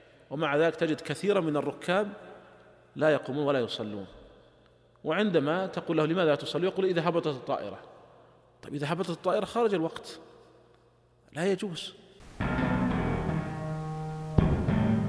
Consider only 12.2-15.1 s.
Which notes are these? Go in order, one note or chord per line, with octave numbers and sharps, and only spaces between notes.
F#1 B1 F#2
B2 F#3 B3
E1 G2
D#3
F2
A2 D#3 G3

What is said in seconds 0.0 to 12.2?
ومع ذلك تجد كثيرا من الركاب لا يقومون ولا يصلون. وعندما تقول له لماذا لا تصلي؟ يقول إذا هبطت الطائرة. طيب إذا هبطت الطائرة خرج الوقت. لا يجوز.